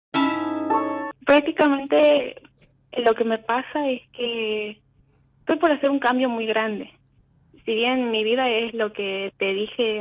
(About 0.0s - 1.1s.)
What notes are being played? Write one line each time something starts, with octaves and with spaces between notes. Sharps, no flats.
G#2 C#4 D#4 E4 A5
A4 C#5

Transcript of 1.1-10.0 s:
prácticamente lo que me pasa es que estoy por hacer un cambio muy grande. Si bien mi vida es lo que te dije